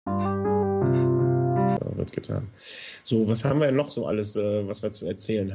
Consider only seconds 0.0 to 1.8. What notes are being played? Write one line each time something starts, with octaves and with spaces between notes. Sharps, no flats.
G2 F4
G4
G2 G#4
G4
C3 F4
C3
G3